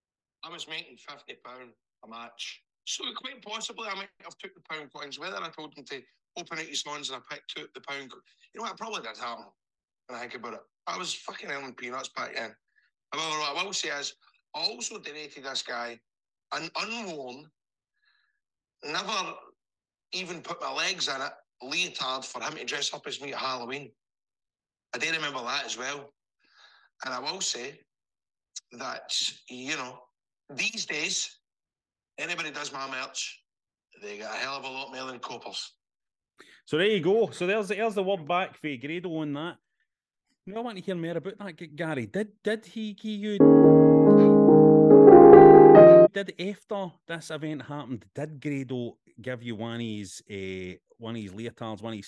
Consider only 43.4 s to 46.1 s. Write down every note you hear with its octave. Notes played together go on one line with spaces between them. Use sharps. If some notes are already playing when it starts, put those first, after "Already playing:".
Already playing: D#3 A#3 C#4 G#4
D#3
G#3
D#3
C#4 G#4
G4
F4
G#4
D#3 G4
G#4
F3 D#5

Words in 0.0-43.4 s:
I was making fifty pound a match. So quite possibly I might have took the pound coins. Whether I told him to open out his ones and I picked out the pound, co- you know what? It probably did happen. When I think about it, I was fucking earning peanuts back then. However, what I will say is, I also donated this guy an unworn, never even put my legs in it, leotard for him to dress up as me at Halloween. I do remember that as well. And I will say that, you know, these days, anybody does my merch, they get a hell of a lot more than coppers. So there you go. So there's there's the word back for Grado on that. Now I want to hear more about that, Gary. Did did he give you?